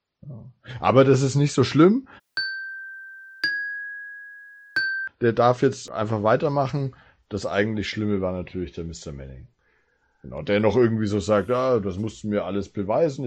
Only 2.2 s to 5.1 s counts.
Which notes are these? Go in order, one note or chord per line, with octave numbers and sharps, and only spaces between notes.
G6
G#6
G6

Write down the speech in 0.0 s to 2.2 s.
Ja. Aber das ist nicht so schlimm.